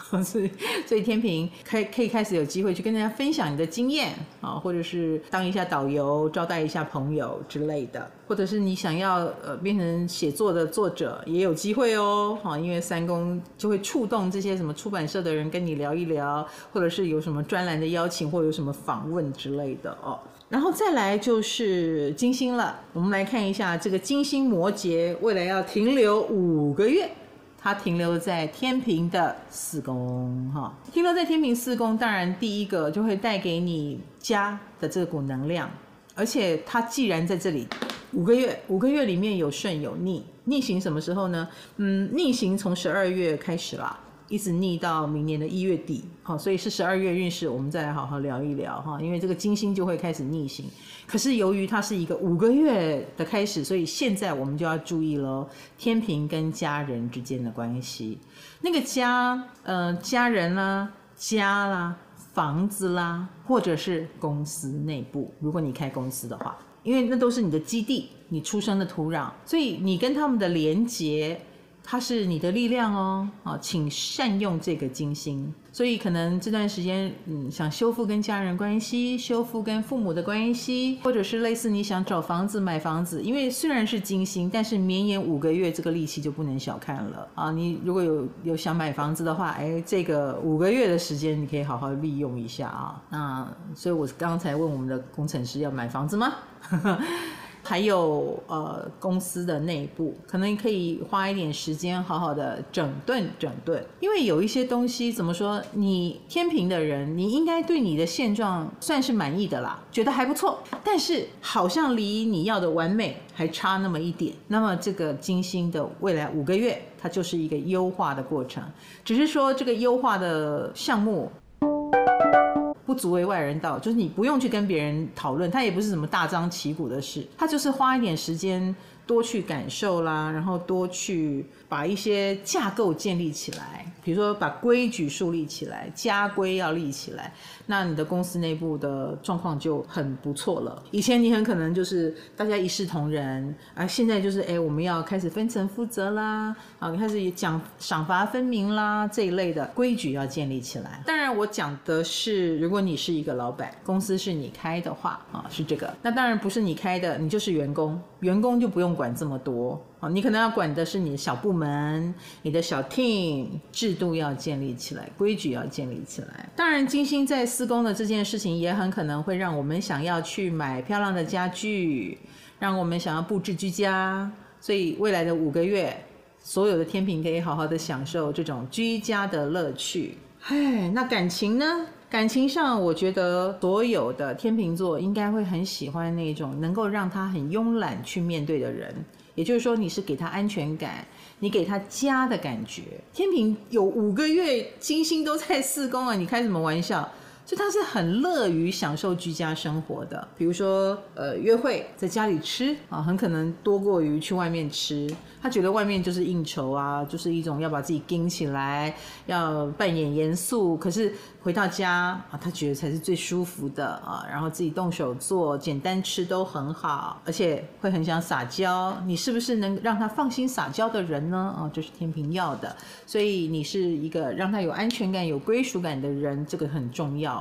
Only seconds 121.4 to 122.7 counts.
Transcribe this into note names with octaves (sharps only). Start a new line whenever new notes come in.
D4
B4 G5
F#5
D4 E5
D5 F#5
D4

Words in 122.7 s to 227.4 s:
不足为外人道，就是你不用去跟别人讨论，它也不是什么大张旗鼓的事，它就是花一点时间。多去感受啦，然后多去把一些架构建立起来，比如说把规矩树立起来，家规要立起来，那你的公司内部的状况就很不错了。以前你很可能就是大家一视同仁，而现在就是哎，我们要开始分层负责啦，啊，开始讲赏罚分明啦，这一类的规矩要建立起来。当然，我讲的是如果你是一个老板，公司是你开的话啊，是这个。那当然不是你开的，你就是员工，员工就不用。管这么多啊，你可能要管的是你的小部门、你的小 team，制度要建立起来，规矩要建立起来。当然，金星在施工的这件事情也很可能会让我们想要去买漂亮的家具，让我们想要布置居家。所以未来的五个月，所有的天平可以好好的享受这种居家的乐趣。唉，那感情呢？感情上，我觉得所有的天秤座应该会很喜欢那种能够让他很慵懒去面对的人。也就是说，你是给他安全感，你给他家的感觉。天秤有五个月金星都在四宫啊，你开什么玩笑？就他是很乐于享受居家生活的，比如说呃约会在家里吃啊，很可能多过于去外面吃。他觉得外面就是应酬啊，就是一种要把自己盯起来，要扮演严肃。可是回到家啊，他觉得才是最舒服的啊，然后自己动手做，简单吃都很好，而且会很想撒娇。你是不是能让他放心撒娇的人呢？啊，这是天平要的，所以你是一个让他有安全感、有归属感的人，这个很重要。